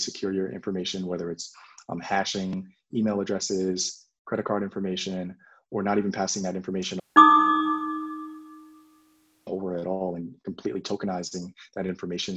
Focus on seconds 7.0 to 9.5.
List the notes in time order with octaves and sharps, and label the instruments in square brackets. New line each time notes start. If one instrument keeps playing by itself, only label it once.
[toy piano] D#4 D6 D#6